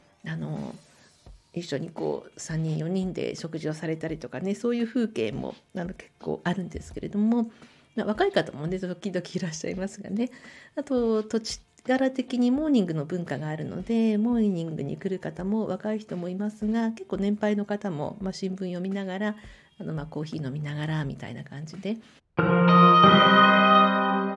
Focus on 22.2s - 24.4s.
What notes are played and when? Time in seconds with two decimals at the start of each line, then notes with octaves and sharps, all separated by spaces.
22.39 F3 A#4 F6
22.69 D#5
23.04 G3 C4 B4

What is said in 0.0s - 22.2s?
あの 一緒にこう3人4人で食事をされたりとかねそういう風景もあの結構あるんですけれども まあ若い方もね時々いらっしゃいますがね。あと土地柄的にモーニングの文化があるのでモーニングに来る方も若い人もいますが結構年配の方も、まあ、新聞読みながらあのまあコーヒー飲みながらみたいな感じで。